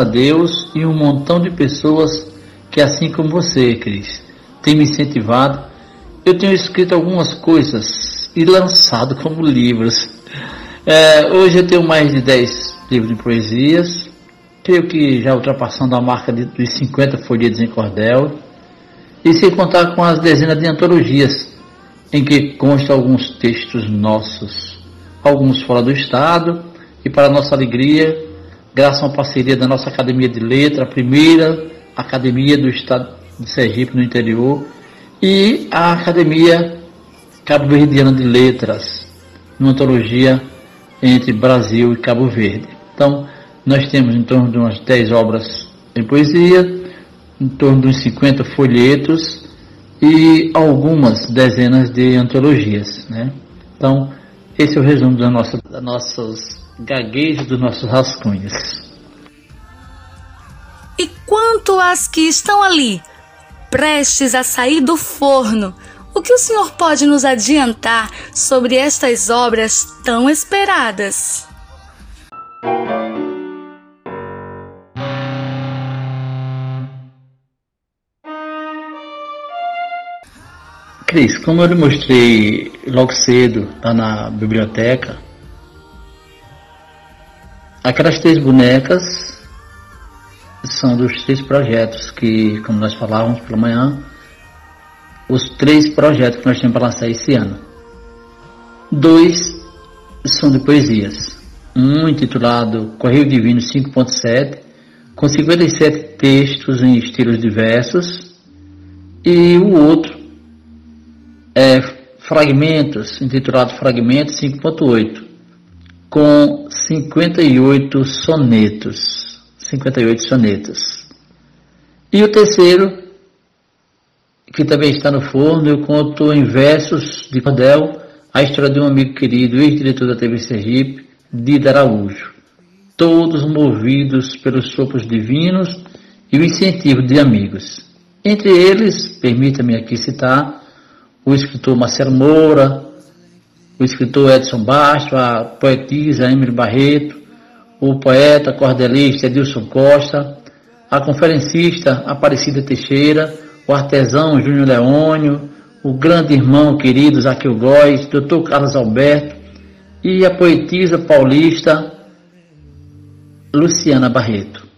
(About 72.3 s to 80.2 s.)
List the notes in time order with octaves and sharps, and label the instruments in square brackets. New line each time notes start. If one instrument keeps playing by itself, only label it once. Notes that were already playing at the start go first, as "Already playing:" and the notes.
[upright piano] E6
A#3 E4 F#4 B4 F5 G5
A3 E4 C#5 D5 F5
F#3 D4
F#1
[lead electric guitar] C3 C#5
[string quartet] D#4
D5
F5